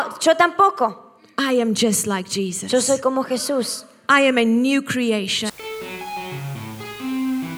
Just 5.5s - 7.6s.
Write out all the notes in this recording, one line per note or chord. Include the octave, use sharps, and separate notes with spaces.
A4
F#3
G#5
F#3
C#3
A2
G#4
C4
E3